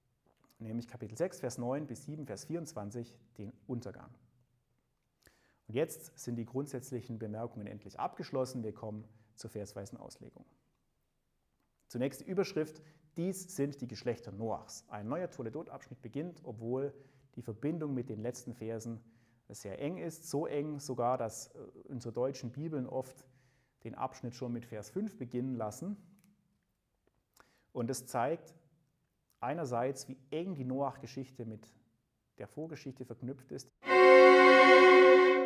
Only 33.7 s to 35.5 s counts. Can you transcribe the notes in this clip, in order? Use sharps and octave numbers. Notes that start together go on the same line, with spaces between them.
C#4 F#4 C5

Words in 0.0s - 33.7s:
nämlich Kapitel 6, Vers 9 bis 7, Vers 24, den Untergang. Und jetzt sind die grundsätzlichen Bemerkungen endlich abgeschlossen. Wir kommen zur versweisen Auslegung. Zunächst die Überschrift, dies sind die Geschlechter Noachs. Ein neuer Toledot-Abschnitt beginnt, obwohl die Verbindung mit den letzten Versen sehr eng ist, so eng sogar, dass äh, unsere deutschen Bibeln oft den Abschnitt schon mit Vers 5 beginnen lassen. Und es zeigt einerseits, wie eng die Noach-Geschichte mit der Vorgeschichte verknüpft ist.